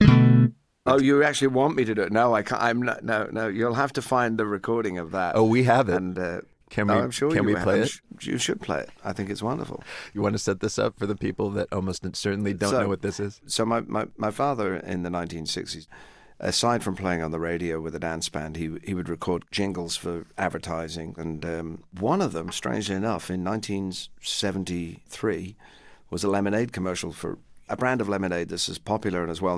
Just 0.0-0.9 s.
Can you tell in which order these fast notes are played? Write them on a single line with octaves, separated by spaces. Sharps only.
G#3 D3 B2 A3